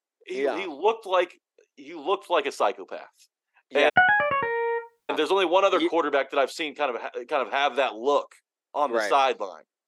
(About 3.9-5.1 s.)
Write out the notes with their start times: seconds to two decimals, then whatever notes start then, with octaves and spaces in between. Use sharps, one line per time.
3.97 F#5
4.09 G#5
4.20 D5
4.31 C#5
4.43 A#4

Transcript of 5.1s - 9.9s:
And there's only one other You- quarterback that I've seen kind of ha- kind of have that look on the Right. sideline,